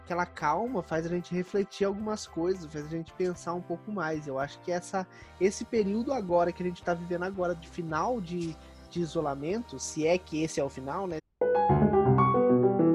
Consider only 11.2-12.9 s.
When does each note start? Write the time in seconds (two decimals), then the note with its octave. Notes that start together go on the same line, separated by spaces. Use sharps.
11.41 B4
11.55 G#5
11.69 D2
11.82 G#3
11.93 G4
12.05 C2
12.18 C#6
12.34 B3
12.49 B2
12.63 G3
12.79 E3